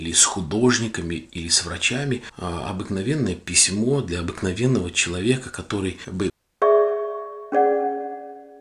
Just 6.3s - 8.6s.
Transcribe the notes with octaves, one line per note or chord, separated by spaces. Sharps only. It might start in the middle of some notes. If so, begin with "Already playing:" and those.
G#4 D5 E5 C#6
C#4 G#4 D5 F#5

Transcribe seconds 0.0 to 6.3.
или с художниками или с врачами, а обыкновенное письмо для обыкновенного человека, который бы